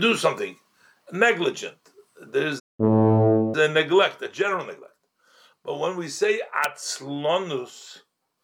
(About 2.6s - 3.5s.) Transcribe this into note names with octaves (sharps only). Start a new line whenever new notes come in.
A2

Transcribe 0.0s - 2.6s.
do something negligent. There's